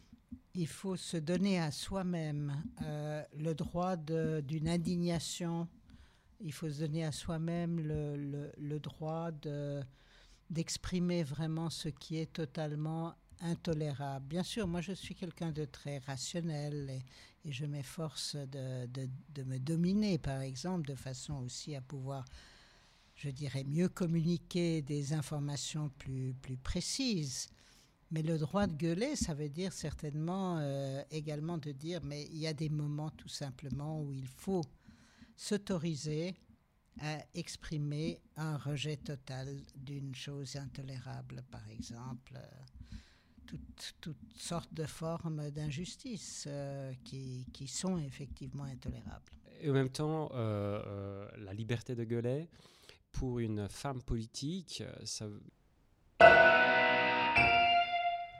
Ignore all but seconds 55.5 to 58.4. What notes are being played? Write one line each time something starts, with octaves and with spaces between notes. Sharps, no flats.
B3 D#4 E5 F#6 E7
F5 D7 E7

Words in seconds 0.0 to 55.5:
il faut se donner à soi-même euh, le droit d'une indignation. Il faut se donner à soi-même le, le, droit de, d'exprimer vraiment ce qui est totalement intolérable. Bien sûr, moi je suis quelqu'un de très rationnel et, je m'efforce de, de, me dominer, par exemple, de façon aussi à pouvoir, je dirais, mieux communiquer des informations plus, plus précises. Mais le droit de gueuler, ça veut dire certainement euh, également de dire, mais il y a des moments tout simplement où il faut s'autoriser à exprimer un rejet total d'une chose intolérable, par exemple. Euh, toutes, sortes de formes d'injustice euh, qui, qui, sont effectivement intolérables. Et en même temps, euh, euh, la liberté de gueuler, pour une femme politique ça,